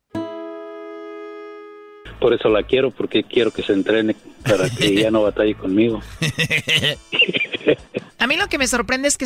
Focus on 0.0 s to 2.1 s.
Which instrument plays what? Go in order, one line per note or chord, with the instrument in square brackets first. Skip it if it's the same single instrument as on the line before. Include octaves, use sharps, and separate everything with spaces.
[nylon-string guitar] E4 [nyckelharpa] G#4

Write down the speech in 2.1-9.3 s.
Por eso la quiero, porque quiero que se entrene para que ya no batalle conmigo. A mí lo que me sorprende es que